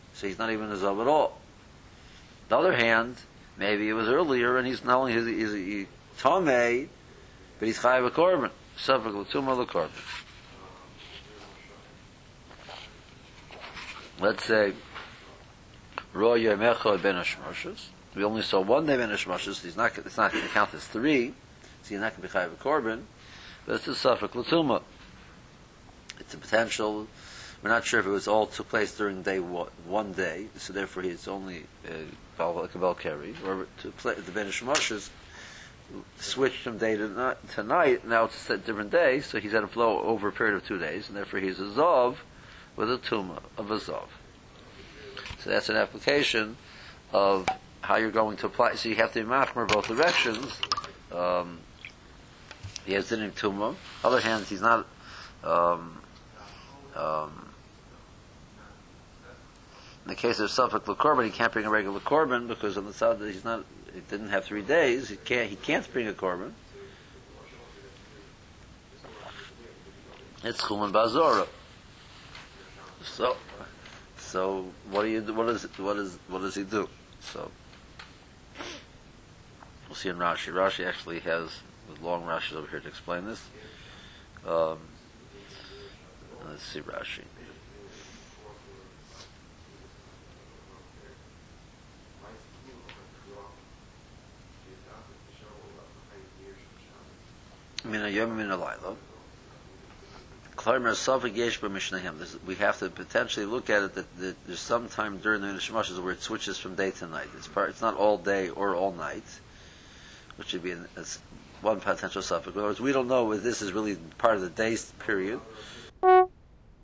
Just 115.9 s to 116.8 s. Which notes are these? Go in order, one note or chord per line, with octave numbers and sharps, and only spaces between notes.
F#4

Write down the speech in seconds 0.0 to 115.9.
so he's not even a zav at all. The other hand, maybe it was earlier, and he's not only is he, is he Tomei, but he's Chayav a Korban, Safek L'tumah L'Korban. Let's say, Ro Yemecha Ben. We only saw one day Ben Hashmashas. He's not. It's not going to count as three. So he's not going to be Chayav a Korban. But it's a Safek L'tumah. It's a potential we're not sure if it was all took place during day one, one day, so therefore he's only uh, like a Belkari, or to play the Ben Moshe's switched from day to night, to night, now it's a different day, so he's had a flow over a period of two days, and therefore he's a Zov with a Tuma of a Zov. So that's an application of how you're going to apply. So you have to be machmer both directions. Um, he has dinim Tuma. Other hands, he's not. Um, um, in the case of Safek Korban, he can't bring a regular Korban because on the side he's not, he didn't have three days, he can't, he can't bring a Korban. It's Chuman Bazora. So, so what do you? What is what is what does he do? So we'll see in Rashi. Rashi actually has long Rashi over here to explain this. Um, let's see Rashi. Min a yom min a laila. Klarmer Safik Yesh Mishnahim. We have to potentially look at it that, there's some time during the Nishmashas where it switches from day to night. It's part. It's not all day or all night, which would be an, one potential suffix. In other words, we don't know if this is really part of the day period,